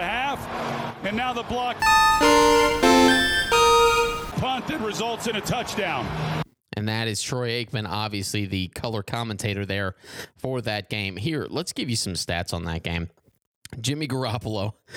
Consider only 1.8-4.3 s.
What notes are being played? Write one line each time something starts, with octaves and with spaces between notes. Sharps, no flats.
A5 D#6
D4 A#4 C6
C4 F4 A4
G6 A6
A#4 D#6